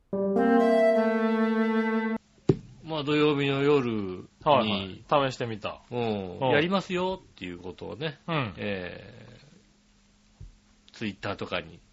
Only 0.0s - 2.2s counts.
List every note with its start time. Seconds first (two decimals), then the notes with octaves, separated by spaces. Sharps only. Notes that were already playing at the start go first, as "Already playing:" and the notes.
0.13 G3
0.36 A#3 C4
0.59 E5
0.94 A3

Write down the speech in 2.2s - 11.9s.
まあ土曜日の夜に、はいはい。試してみた。うんうんやりますよっていうことをね、うん。えー、ツイッターとかに